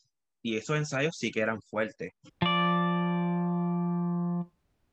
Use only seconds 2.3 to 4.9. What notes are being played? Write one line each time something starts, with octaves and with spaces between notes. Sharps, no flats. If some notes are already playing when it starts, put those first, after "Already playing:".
F3 D5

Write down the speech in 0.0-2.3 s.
Y esos ensayos sí que eran fuertes.